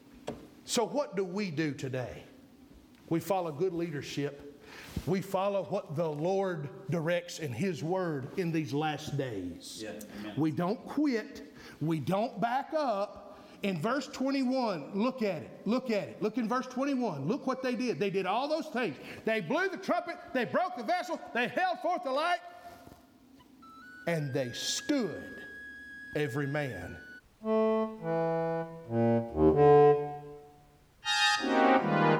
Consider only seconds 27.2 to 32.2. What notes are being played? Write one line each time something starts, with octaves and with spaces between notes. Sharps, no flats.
A3
E3
A#2
D#2
D3
G#5 A5 D#6 F6 G6 A#6
A#3 C4 C#4 D#4 F#4 G4
D#3 G3 G#3 A#3 F4 B4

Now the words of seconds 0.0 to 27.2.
So, what do we do today? We follow good leadership we follow what the Lord directs in His Word in these last days. Yeah, we don't quit, we don't back up. In verse 21, look at it. Look at it. Look in verse 21. Look what they did. They did all those things. They blew the trumpet, they broke the vessel, they held forth the light, and they stood every man